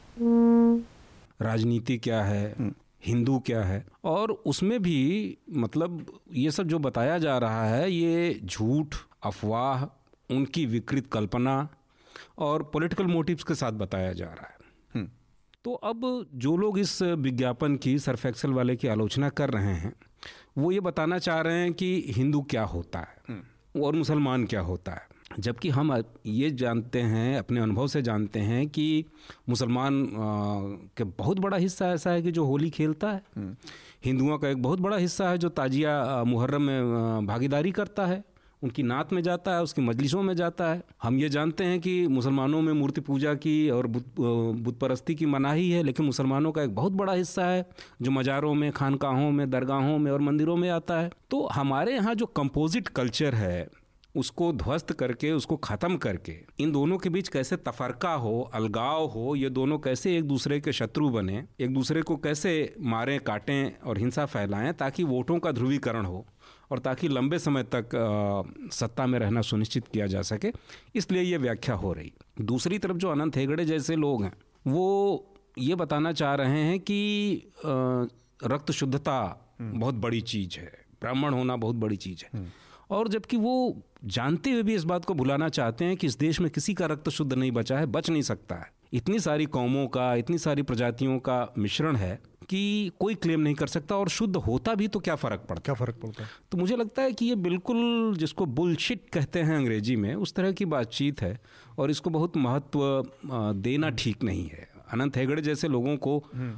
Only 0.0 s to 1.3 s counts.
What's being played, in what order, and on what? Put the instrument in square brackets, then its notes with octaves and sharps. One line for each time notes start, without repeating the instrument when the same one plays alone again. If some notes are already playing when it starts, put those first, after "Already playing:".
[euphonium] A#3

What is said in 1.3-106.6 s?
राजनीति क्या है हिंदू क्या है और उसमें भी मतलब ये सब जो बताया जा रहा है ये झूठ अफवाह उनकी विकृत कल्पना और पॉलिटिकल मोटिव्स के साथ बताया जा रहा है। तो अब जो लोग इस विज्ञापन की सर्फ एक्सेल वाले की आलोचना कर रहे हैं वो ये बताना चाह रहे हैं कि हिंदू क्या होता है और मुसलमान क्या होता है। जबकि हम ये जानते हैं अपने अनुभव से जानते हैं कि मुसलमान के बहुत बड़ा हिस्सा ऐसा है कि जो होली खेलता है। हिंदुओं का एक बहुत बड़ा हिस्सा है जो ताजिया मुहर्रम में भागीदारी करता है। उनकी नात में जाता है, उसकी मजलिसों में जाता है। हम ये जानते हैं कि मुसलमानों में मूर्ति पूजा की और बुत परस्ती की मनाही है, लेकिन मुसलमानों का एक बहुत बड़ा हिस्सा है, जो मज़ारों में, खानकाहों में, दरगाहों में और मंदिरों में आता है। तो हमारे यहाँ जो कंपोजिट कल्चर है, उसको ध्वस्त करके, उसको ख़त्म करके, इन दोनों के बीच कैसे तफरका हो, अलगाव हो, ये दोनों कैसे एक दूसरे के शत्रु बने, एक दूसरे को कैसे मारें, काटें और हिंसा फैलाएँ, ताकि वोटों का ध्रुवीकरण हो और ताकि लंबे समय तक आ, सत्ता में रहना सुनिश्चित किया जा सके। इसलिए ये व्याख्या हो रही। दूसरी तरफ़ जो अनंत हेगड़े जैसे लोग हैं वो ये बताना चाह रहे हैं कि आ, रक्त शुद्धता बहुत बड़ी चीज़ है ब्राह्मण होना बहुत बड़ी चीज़ है। और जबकि वो जानते हुए भी इस बात को भुलाना चाहते हैं कि इस देश में किसी का रक्त शुद्ध नहीं बचा है बच नहीं सकता है। इतनी सारी कौमों का इतनी सारी प्रजातियों का मिश्रण है कि कोई क्लेम नहीं कर सकता और शुद्ध होता भी तो क्या फ़र्क पड़ता? क्या फ़र्क पड़ता है? तो मुझे लगता है कि ये बिल्कुल जिसको बुलशिट कहते हैं अंग्रेज़ी में उस तरह की बातचीत है और इसको बहुत महत्व देना ठीक नहीं है। अनंत हेगड़े जैसे लोगों को